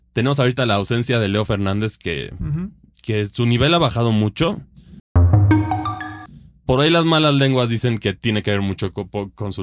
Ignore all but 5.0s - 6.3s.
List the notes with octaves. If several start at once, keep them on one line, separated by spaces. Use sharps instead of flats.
F2
G#2
D#4
F#5
D6
G#6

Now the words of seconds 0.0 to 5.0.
tenemos ahorita la ausencia de Leo Fernández, que, que su nivel ha bajado mucho.